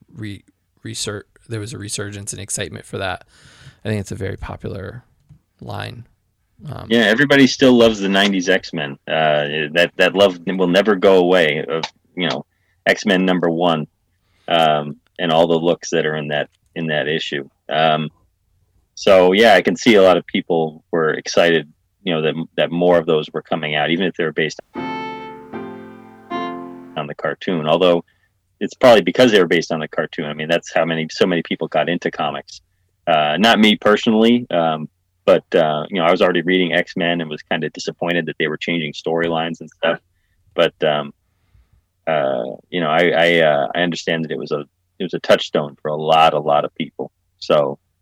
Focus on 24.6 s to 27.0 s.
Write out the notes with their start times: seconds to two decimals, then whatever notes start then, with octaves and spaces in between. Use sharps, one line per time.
24.75 D2 C3 F3 C4 A4
25.53 A2 F3 C4 G4
26.31 C2 C3 F3 A3 F4